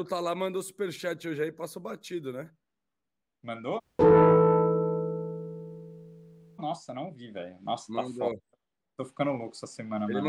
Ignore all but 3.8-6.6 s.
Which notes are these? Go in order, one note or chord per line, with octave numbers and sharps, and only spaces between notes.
E3 D#4 A4 B4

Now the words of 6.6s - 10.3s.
Nossa, não vi, velho. Nossa, tá mandou. foda. Tô ficando louco essa semana, Ele mano.